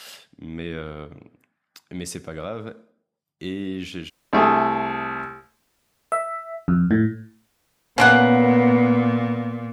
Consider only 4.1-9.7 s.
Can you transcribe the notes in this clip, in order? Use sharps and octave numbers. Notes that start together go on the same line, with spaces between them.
C2 A3 G#4
E5
F2
A2
A#2 C#3 A#3 B3 F#5